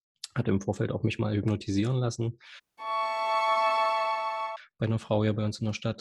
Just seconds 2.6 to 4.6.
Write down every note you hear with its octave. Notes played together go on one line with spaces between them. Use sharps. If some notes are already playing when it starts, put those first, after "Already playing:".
E5 A5 C#6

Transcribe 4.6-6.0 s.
bei einer Frau hier bei uns in der Stadt.